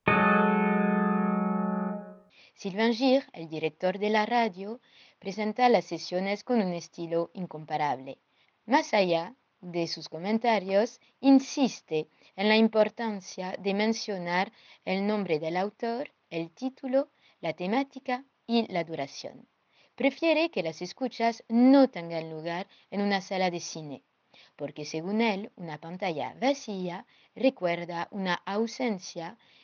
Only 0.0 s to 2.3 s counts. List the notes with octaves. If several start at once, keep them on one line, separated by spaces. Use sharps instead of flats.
F#3 G#3 A4 D#5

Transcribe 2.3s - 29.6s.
Sylvain Gir, el director de la radio, presenta las sesiones con un estilo incomparable. Más allá de sus comentarios insiste en la importancia de mencionar el nombre del autor, el título, la temática y la duración. Prefiere que las escuchas no tengan lugar en una sala de cine, porque según él una pantalla vacía recuerda una ausencia